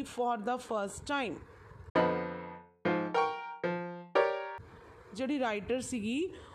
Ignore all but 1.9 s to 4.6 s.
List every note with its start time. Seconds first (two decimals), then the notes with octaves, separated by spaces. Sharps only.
1.95 F2 D3 F3 B3 D#5 B5
2.85 G#2 F3 F4
3.14 A#4 G5 C#6
3.64 F3
4.15 G4 A#4 C#5 D5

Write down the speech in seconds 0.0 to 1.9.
for the first time?